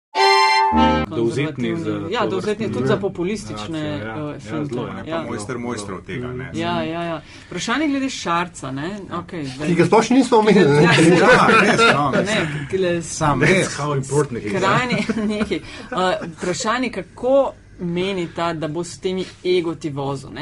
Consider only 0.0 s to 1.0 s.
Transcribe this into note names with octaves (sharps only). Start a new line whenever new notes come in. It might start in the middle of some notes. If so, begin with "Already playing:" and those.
G4 A5 C6
D#2 C4